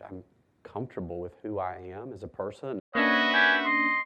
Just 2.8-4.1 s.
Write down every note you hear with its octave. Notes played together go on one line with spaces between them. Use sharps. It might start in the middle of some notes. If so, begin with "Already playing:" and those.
A#3 C#4 D4 F#4 B4 C#5 D#5 E5
G4 G#5
D#5 C6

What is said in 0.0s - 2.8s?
I'm comfortable with who I am as a person.